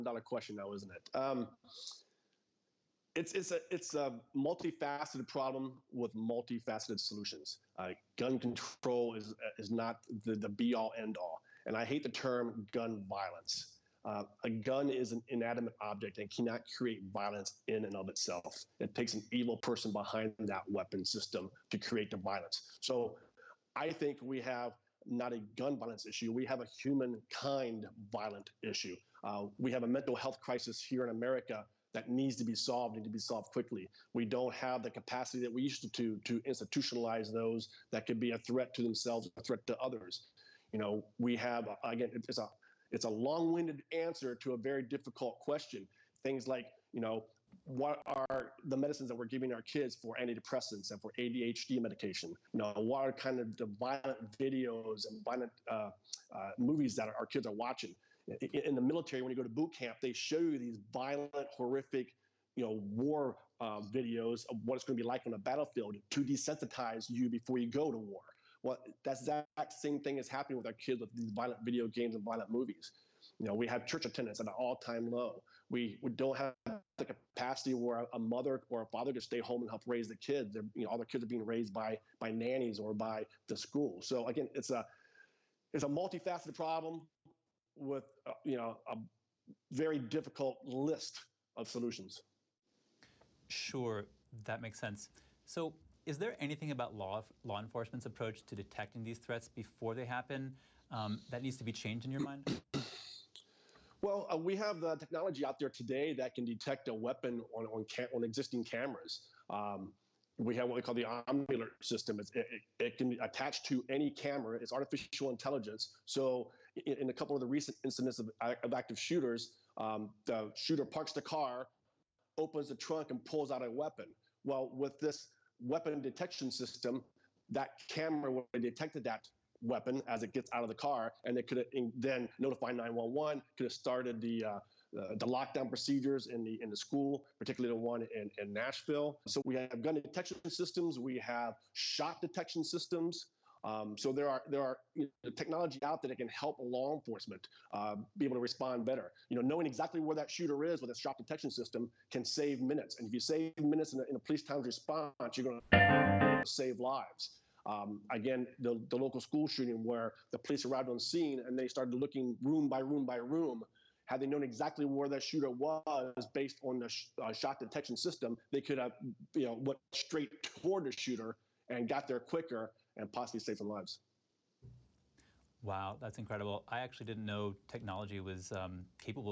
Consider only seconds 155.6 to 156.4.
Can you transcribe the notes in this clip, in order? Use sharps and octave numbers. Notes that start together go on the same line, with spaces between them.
G2 D5 F5
D3 G#3 C4
G2
D3 G#3 C4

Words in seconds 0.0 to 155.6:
dollar question, now, isn't it? Um, it's it's a it's a multifaceted problem with multifaceted solutions. Uh, gun control is is not the, the be all end all, and I hate the term gun violence. Uh, a gun is an inanimate object and cannot create violence in and of itself. It takes an evil person behind that weapon system to create the violence. So I think we have not a gun violence issue, we have a humankind violent issue. Uh, we have a mental health crisis here in America that needs to be solved need to be solved quickly. We don't have the capacity that we used to to institutionalize those that could be a threat to themselves, a threat to others. You know, we have again, it's a it's a long-winded answer to a very difficult question. Things like, you know, what are the medicines that we're giving our kids for antidepressants and for ADHD medication? You know, what are kind of the violent videos and violent uh, uh, movies that our kids are watching? In the military, when you go to boot camp, they show you these violent, horrific, you know, war uh, videos of what it's going to be like on a battlefield to desensitize you before you go to war. That's the exact same thing is happening with our kids with these violent video games and violent movies. You know, we have church attendance at an all-time low. We, we don't have the capacity where a mother or a father to stay home and help raise the kids. They're, you know, all their kids are being raised by by nannies or by the school. So again, it's a it's a multifaceted problem with uh, you know a very difficult list of solutions. Sure, that makes sense. So, is there anything about law law enforcement's approach to detecting these threats before they happen um, that needs to be changed in your mind? Well, uh, we have the technology out there today that can detect a weapon on on, on existing cameras. Um, we have what we call the Omnilert system. It, it, it, can be attached to any camera. It's artificial intelligence. So, in, in a couple of the recent incidents of, of active shooters, um, the shooter parks the car, opens the trunk, and pulls out a weapon. Well, with this weapon detection system, that camera would have detected that weapon as it gets out of the car, and it could have then notify 911. Could have started the uh, uh, the lockdown procedures in the in the school, particularly the one in, in Nashville. So we have gun detection systems, we have shot detection systems. Um, so there are there are you know, technology out there that can help law enforcement uh, be able to respond better. You know, knowing exactly where that shooter is with a shot detection system can save minutes. And if you save minutes in a, in a police town's response, you're going